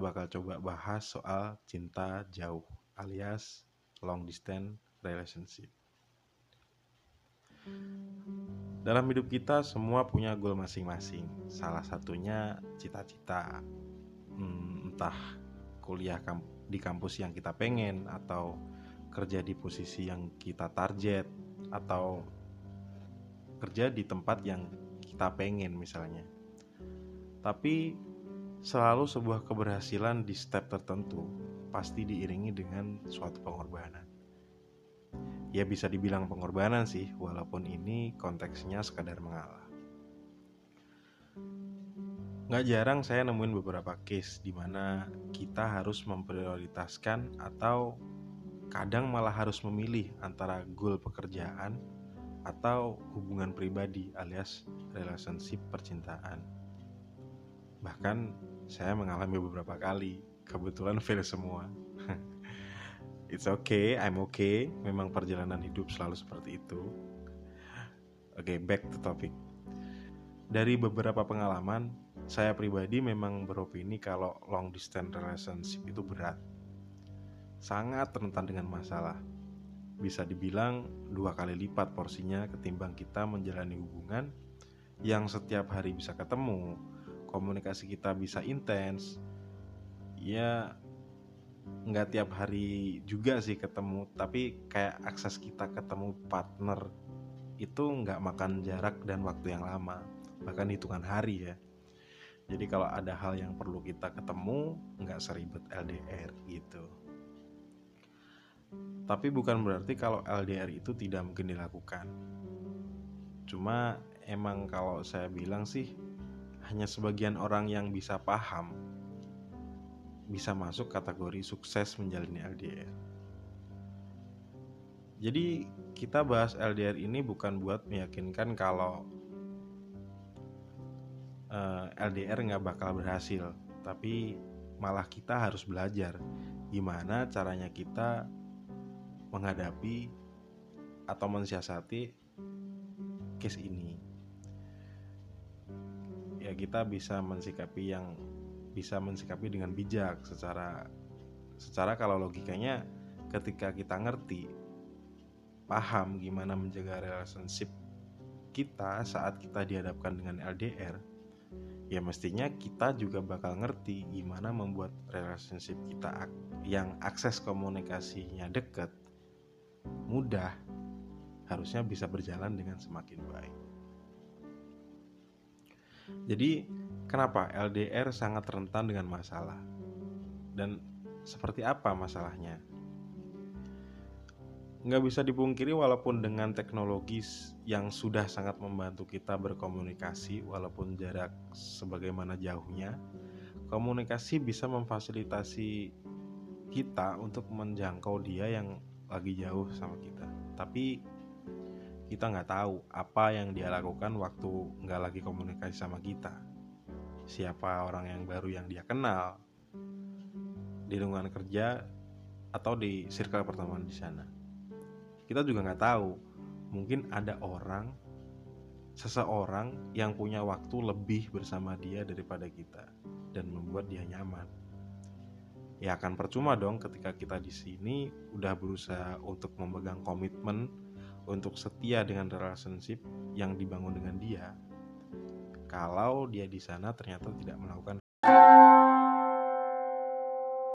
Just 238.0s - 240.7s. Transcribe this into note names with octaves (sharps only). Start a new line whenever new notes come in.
C4 F#5 A5